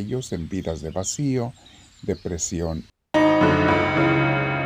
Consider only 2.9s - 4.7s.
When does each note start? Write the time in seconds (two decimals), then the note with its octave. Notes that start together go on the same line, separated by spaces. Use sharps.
3.14 G#1 D#4
3.41 F#2 D3
3.68 C#2
3.95 C#3 E3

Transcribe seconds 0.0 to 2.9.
ellos en vidas de vacío, depresión